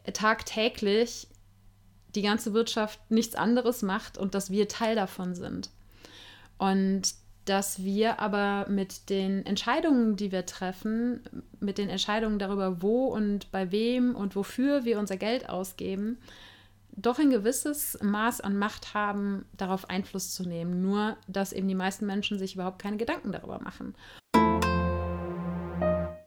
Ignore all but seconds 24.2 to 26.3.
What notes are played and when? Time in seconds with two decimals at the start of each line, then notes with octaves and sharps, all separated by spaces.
24.34 E2 F3 A3 E4
24.62 C5
25.82 D#5